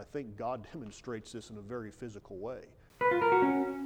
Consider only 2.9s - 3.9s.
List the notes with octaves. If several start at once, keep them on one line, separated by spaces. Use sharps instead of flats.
B4
F4
A#4
F#4
C#4